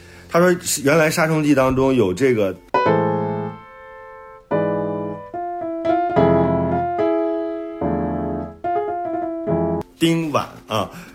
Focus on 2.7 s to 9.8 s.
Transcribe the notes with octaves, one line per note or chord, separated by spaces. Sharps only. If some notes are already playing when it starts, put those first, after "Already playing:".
B4
A2 E3 G#3 A4 C5
G#2 E3 G#3 B4 D5
F4
E4
E4
F4
F4
F2 C3 E3 G#3 E4 G#4
E4
F4
E4 G#4
E2 D3 F3 A3
F4
G#4
F4
E4
F4
E4
F2 E3 G#3 E4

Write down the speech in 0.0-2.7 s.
他说原来杀虫剂当中有这个